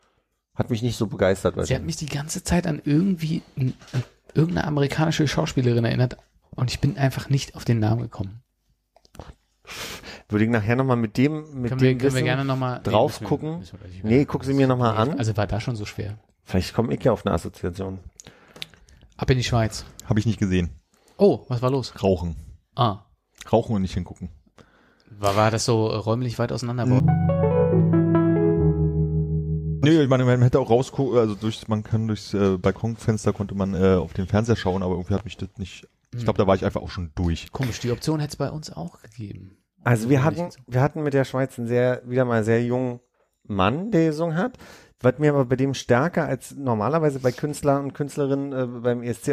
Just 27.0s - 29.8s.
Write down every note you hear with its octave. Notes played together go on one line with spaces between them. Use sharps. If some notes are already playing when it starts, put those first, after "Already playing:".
Already playing: F#2 C#3 E3
F#5
C#5
A4
B4
G#2 E3 F#4
E4
E4
G#4
D#2 D#3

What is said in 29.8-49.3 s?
Nee, ich meine, man hätte auch rausgucken, also durch, man kann durchs äh, Balkonfenster konnte man äh, auf den Fernseher schauen, aber irgendwie hat mich das nicht, ich glaube, da war ich einfach auch schon durch. Komisch, die Option hätte es bei uns auch gegeben. Also wir hatten, wir hatten mit der Schweiz einen sehr, wieder mal sehr jungen Mann, der gesungen hat. Was mir aber bei dem stärker als normalerweise bei Künstlern und Künstlerinnen äh, beim ESC